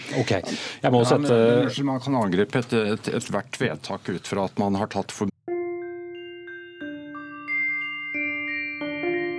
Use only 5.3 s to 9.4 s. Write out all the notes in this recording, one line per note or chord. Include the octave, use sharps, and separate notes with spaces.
F4 C7
G6
F7
G6
D4 G6
D6
C7
F7
D4 D7
A#6
D4 G7
F4
A#6